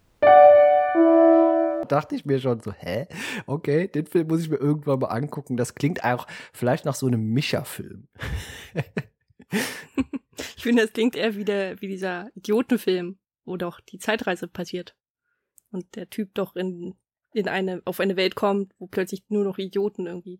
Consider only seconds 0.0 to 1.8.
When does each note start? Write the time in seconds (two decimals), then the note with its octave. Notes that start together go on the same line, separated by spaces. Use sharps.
0.22 D5 F#5
0.96 E4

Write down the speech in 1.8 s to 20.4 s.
dachte ich mir schon so, hä? Okay, den Film muss ich mir irgendwann mal angucken. Das klingt auch vielleicht nach so einem Mischer-Film. Ich finde, es klingt eher wie, der, wie dieser Idiotenfilm, wo doch die Zeitreise passiert. Und der Typ doch in in eine auf eine Welt kommt, wo plötzlich nur noch Idioten irgendwie.